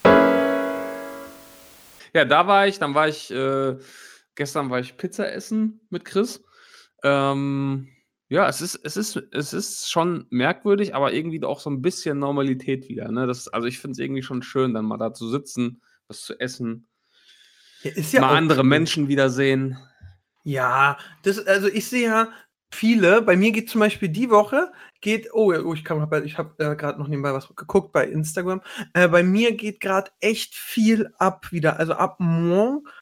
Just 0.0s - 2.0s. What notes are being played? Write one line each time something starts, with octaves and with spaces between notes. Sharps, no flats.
A#3 C#4 E4 G#4 B4 E5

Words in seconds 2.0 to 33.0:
Ja, da war ich, dann war ich, äh, gestern war ich Pizza essen mit Chris. Ähm, ja, es ist, es ist, es ist schon merkwürdig, aber irgendwie auch so ein bisschen Normalität wieder. Ne? Das, also ich finde es irgendwie schon schön, dann mal da zu sitzen, was zu essen, Ja, ja mal andere schön. Menschen wiedersehen. Ja, das, also ich sehe ja viele, bei mir geht zum Beispiel die Woche, geht, oh, oh ich, kann, ich habe äh, gerade noch nebenbei was geguckt bei Instagram, äh, bei mir geht gerade echt viel ab wieder, also ab morgen,